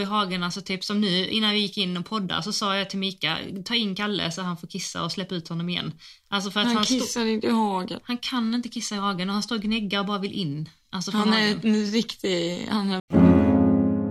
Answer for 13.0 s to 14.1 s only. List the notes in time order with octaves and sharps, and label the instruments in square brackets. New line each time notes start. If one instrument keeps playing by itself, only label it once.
[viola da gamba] F2 [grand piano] G#2 F3 G#3 C#4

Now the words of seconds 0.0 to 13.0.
hagen, alltså typ som nu innan vi gick in och poddade så sa jag till Mika, ta in Kalle så han får kissa och släpp ut honom igen. Alltså för att han, Han kissar inte i hagen. han kan inte kissa i hagen och han står och gnäggar och bara vill in. Alltså Han är en riktig, han har